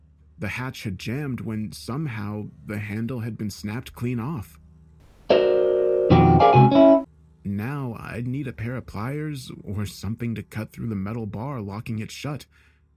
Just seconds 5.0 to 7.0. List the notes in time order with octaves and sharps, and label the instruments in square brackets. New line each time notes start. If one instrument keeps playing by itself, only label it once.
[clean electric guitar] F#4 A#4 C5 D5
F2 B2 D#3 F3 F#4 G4
G#4 A#4 C5 D5 F5 G#5
C#2 G2 C3 F#4 G#5
C#4 E4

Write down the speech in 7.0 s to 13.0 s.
Now I'd need a pair of pliers or something to cut through the metal bar locking it shut.